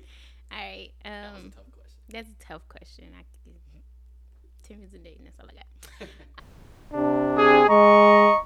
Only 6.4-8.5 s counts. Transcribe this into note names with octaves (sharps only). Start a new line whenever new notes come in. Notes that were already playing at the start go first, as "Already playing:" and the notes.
C3 D4
C4 G#4
G#3 D#5 A#5 C#6